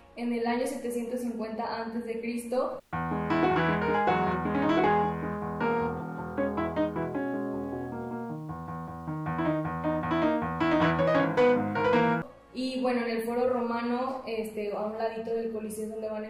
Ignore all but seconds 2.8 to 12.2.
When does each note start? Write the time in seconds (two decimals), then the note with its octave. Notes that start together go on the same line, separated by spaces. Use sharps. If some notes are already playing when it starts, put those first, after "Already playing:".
2.93 E2
3.11 G#3
3.30 E2 E4
3.43 F#4
3.50 E2
3.56 E3 E4
3.68 G#3
3.82 A#4
3.88 G#3
3.94 G#4
4.07 E2 F#3 F#4
4.26 E2
4.45 G#3
4.55 C#4
4.62 D#4
4.65 E2 E4
4.77 F#4
4.83 E2 G#3 G#4
5.03 G#3
5.23 G#3
5.42 E2
5.60 E1 A#3 A#4
5.80 E2
6.00 E1
6.18 E1
6.37 G#3 C#4 C#5
6.57 E2 E4 E5
6.76 G#3 D#4 D#5
6.95 B2 E3 E4
7.14 B2 C#4
7.33 G#3
7.53 E1
7.72 B2
7.92 A#3
8.11 A#3
8.30 D#3
8.49 E2
8.68 E2
8.88 E2
9.07 D#3
9.26 E2
9.38 E4
9.45 D#3 D#4
9.65 E2
9.84 E2 D#4
10.03 E2
10.11 E4
10.22 A#3 D#4
10.41 E2
10.60 E2 E4
10.71 D#4
10.80 E2 E3 E4
10.99 E3 C#5
11.07 D#5
11.14 C#4 C#5
11.18 G#1
11.37 G#1 B3 B4
11.56 G#2
11.75 G#1 A#4
11.84 B4
11.93 E3 A#3 A#4